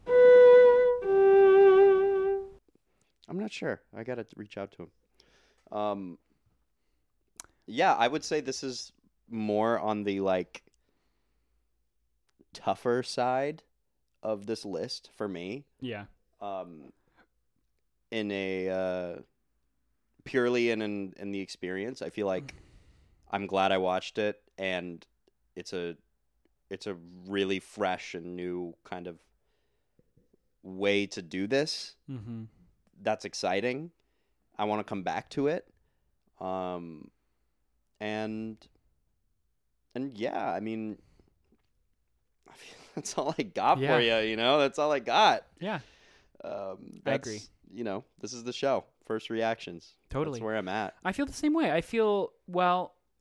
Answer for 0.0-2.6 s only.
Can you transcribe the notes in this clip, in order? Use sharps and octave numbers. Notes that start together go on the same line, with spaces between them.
B4
G4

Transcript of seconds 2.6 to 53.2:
I'm not sure. I gotta reach out to him. Um, yeah, I would say this is more on the like tougher side of this list for me. Yeah. um, in a uh, purely in, in in the experience. I feel like I'm glad I watched it, and it's a it's a really fresh and new kind of way to do this. Mm-hmm. That's exciting. I want to come back to it, um, and and yeah, I mean. I feel That's all I got Yeah. for you, you know. That's all I got. Yeah. Um, I that's, agree. You know, this is the show. First reactions. Totally. That's where I'm at. I feel the same way. I feel well.